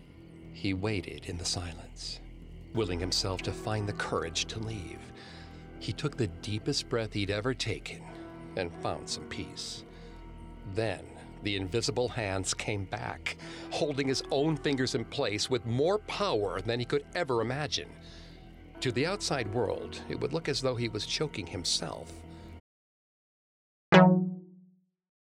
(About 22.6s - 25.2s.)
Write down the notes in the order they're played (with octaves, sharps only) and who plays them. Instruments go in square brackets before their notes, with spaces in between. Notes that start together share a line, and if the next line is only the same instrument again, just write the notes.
[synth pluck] E3 F#3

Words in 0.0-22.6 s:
He waited in the silence, willing himself to find the courage to leave. He took the deepest breath he'd ever taken and found some peace. Then, the invisible hands came back, holding his own fingers in place with more power than he could ever imagine. To the outside world, it would look as though he was choking himself.